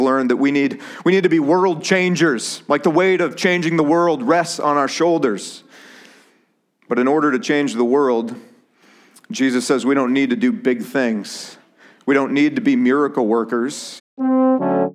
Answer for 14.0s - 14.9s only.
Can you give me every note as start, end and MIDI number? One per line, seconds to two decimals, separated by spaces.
14.18 14.55 60
14.58 14.84 50
14.58 14.84 54
14.58 14.84 57
14.58 14.84 61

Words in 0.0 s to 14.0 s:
learned that we need, we need to be world changers, like the weight of changing the world rests on our shoulders. But in order to change the world, Jesus says we don't need to do big things. We don't need to be miracle workers.